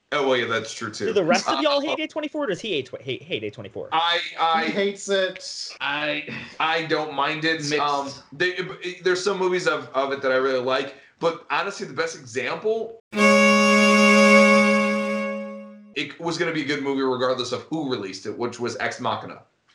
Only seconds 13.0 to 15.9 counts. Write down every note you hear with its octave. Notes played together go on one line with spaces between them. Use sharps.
G#3 C#5